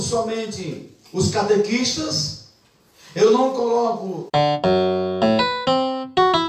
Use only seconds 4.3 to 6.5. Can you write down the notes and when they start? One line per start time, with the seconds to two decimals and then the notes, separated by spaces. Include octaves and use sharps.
4.34 D3
4.64 F#2
5.22 A2
5.39 B4
5.67 C4
6.17 F#4
6.34 E4